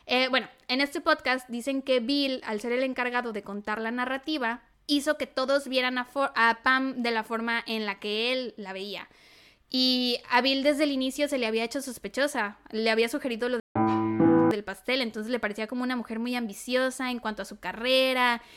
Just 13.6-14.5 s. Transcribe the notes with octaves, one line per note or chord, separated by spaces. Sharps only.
A2
E3 B3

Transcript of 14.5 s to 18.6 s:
del pastel, entonces le parecía como una mujer muy ambiciosa en cuanto a su carrera,